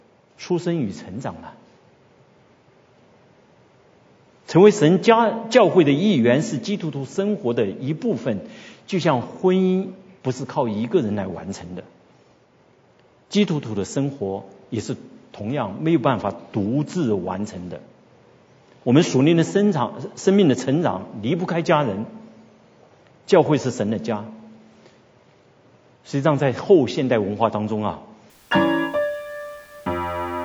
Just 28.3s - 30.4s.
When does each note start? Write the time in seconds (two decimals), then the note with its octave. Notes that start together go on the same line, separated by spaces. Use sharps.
28.51 E3 C#4 D5 A#5 G#6 F7
28.94 D5
29.86 F2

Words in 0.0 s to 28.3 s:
出生与成长呢？成为神家教会的一员是基督徒生活的一部分，就像婚姻不是靠一个人来完成的，基督徒的生活也是同样没有办法独自完成的。我们属灵的生长、生命的成长离不开家人，教会是神的家。实际上，在后现代文化当中啊，